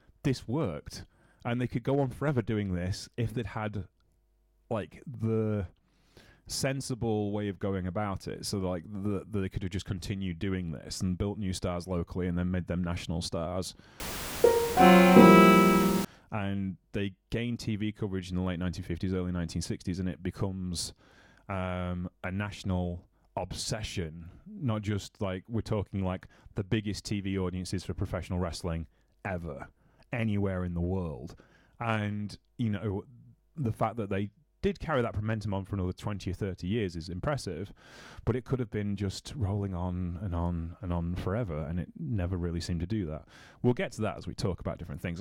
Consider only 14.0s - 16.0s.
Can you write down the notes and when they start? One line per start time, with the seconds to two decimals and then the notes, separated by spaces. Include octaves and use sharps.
14.44 A#4
14.77 F#3 C4 F4 F#5
15.16 F3 G3 A#3 E4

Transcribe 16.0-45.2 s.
And they gained TV coverage in the late 1950s, early 1960s, and it becomes um, a national obsession. Not just like we're talking like the biggest TV audiences for professional wrestling ever, anywhere in the world. And, you know, the fact that they did carry that momentum on for another 20 or 30 years is impressive, but it could have been just rolling on and on and on forever, and it never really seemed to do that. We'll get to that as we talk about different things.